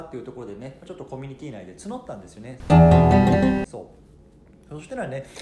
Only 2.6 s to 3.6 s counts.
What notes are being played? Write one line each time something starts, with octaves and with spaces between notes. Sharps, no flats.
E2 D4
B2 C4
G3 B3
C4
G3
C4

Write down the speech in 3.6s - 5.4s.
そう。そしたらね、